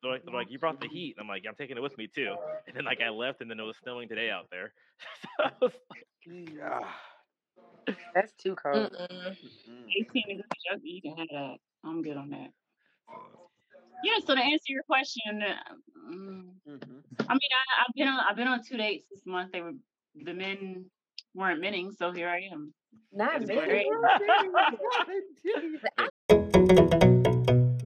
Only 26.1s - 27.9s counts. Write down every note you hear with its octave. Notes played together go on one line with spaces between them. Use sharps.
E2 G#3
E2 F#3
F#3
E2 E3
E3
B2 F#3
B1
B2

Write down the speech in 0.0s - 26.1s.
they're like, they're like, "You brought the heat." I'm like, "I'm taking it with me too." And then like I left, and then it was snowing today out there. so I was like, Ah, That's too cold. Mm-mm. mm. 18 degrees. You you can have that. I'm good on that. Yeah. So to answer your question, uh, mm, Mhm. I mean, I, I've been on I've been on two dates this month. They were the men weren't minning, so here I am. Not That's me. great. I